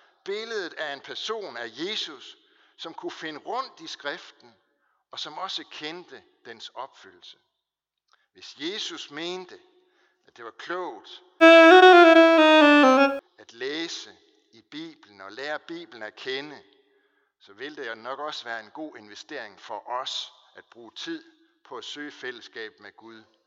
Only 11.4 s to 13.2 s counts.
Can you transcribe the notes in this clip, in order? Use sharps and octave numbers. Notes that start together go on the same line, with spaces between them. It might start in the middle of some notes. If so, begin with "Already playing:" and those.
Already playing: E4
F#4
F#4
F4
E4
E4
D#4
D4
C4
C#4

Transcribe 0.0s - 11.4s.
billedet af en person af Jesus, som kunne finde rundt i skriften, og som også kendte dens opfyldelse. Hvis Jesus mente, at det var klogt